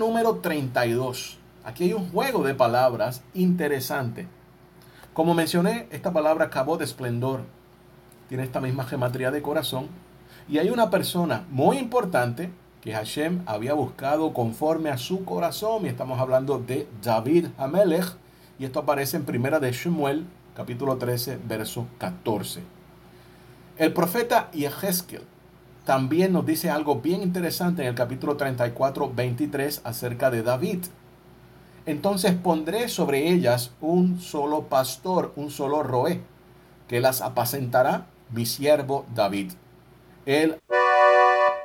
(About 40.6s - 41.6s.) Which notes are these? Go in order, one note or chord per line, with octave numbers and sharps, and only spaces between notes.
F#4 B4 D5